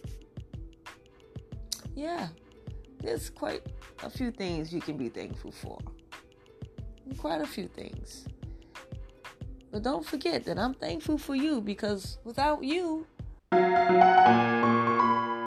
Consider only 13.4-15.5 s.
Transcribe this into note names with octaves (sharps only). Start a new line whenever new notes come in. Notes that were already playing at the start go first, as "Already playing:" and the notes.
F#3 F5
F5
F#3
F#5
F#5
A#2 G#5
A#2 C#6
C#6
A#2 B5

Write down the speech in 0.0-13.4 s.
Yeah, there's quite a few things you can be thankful for quite a few things. But don't forget that I'm thankful for you because without you,